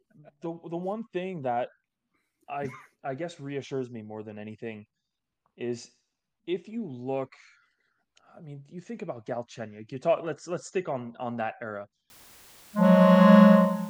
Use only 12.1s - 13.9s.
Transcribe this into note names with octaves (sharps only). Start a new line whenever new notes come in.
F3 F#3 G#3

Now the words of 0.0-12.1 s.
the the one thing that I I guess reassures me more than anything is if you look I mean you think about Galchenyuk you talk let's let's stick on on that era.